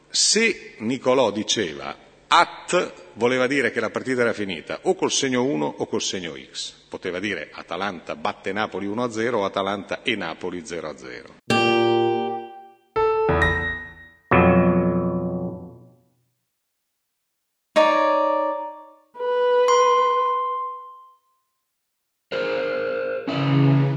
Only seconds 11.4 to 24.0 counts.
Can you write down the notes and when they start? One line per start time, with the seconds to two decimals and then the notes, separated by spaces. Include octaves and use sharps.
11.50 A#2 G4
12.96 A4
13.29 E2
13.42 A#6
14.31 F2 B2 F#3
17.76 D#4 C#5 D5
19.18 B4
19.68 C6
22.32 G#4 A#4 C5
23.27 C#3 E3 C#4 E4 E5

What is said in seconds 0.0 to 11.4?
Se Nicolò diceva at voleva dire che la partita era finita o col segno 1 o col segno X. Poteva dire Atalanta batte Napoli 1-0 o Atalanta e Napoli 0-0.